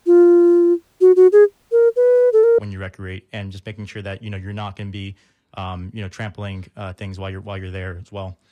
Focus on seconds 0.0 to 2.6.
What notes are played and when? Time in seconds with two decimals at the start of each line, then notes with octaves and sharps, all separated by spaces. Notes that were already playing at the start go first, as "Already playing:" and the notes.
0.07 F4
1.01 F#4
1.16 F#4
1.32 G#4
1.72 A#4
1.96 B4
2.33 A4
2.43 A#4